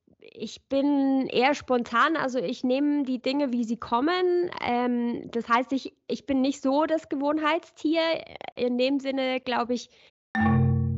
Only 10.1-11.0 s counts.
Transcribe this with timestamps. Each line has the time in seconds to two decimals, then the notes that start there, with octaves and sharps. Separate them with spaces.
10.35 A3
10.40 F#2
10.46 C3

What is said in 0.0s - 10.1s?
ich bin eher spontan, also ich nehme die Dinge, wie sie kommen. Ähm, das heißt, ich, ich bin nicht so das Gewohnheitstier. In dem Sinne glaube ich,